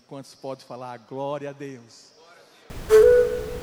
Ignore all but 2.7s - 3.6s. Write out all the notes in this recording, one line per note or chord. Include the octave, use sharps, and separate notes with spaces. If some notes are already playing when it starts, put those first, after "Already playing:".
A4
B4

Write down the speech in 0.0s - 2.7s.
Quantos podem falar glória a Deus?